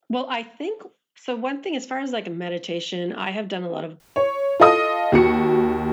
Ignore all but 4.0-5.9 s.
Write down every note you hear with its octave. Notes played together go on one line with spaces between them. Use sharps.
C#5
F4 A4 D#5 D#6
D#2 F#4 C#7